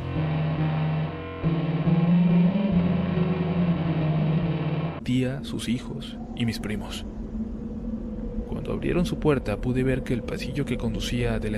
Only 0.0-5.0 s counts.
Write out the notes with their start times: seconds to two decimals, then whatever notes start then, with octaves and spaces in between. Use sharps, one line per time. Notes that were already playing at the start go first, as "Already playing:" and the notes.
Already playing: F2 C3
0.15 D#3
0.58 D#3
1.43 D3 E3
1.86 D#3 F3
2.07 F3 G3
2.29 F3 G3
2.45 G3
2.50 F#3 G#3
2.72 F2 C#3 F3 G3
3.14 E3 F#3
3.57 F3
3.66 E3
3.76 D#3
3.84 D3 E3
4.00 D#3
4.18 G3
4.26 F#3
4.33 F3
4.42 D3 E3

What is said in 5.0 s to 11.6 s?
tía, sus hijos y mis primos. Cuando abrieron su puerta pude ver que el pasillo que conducía de la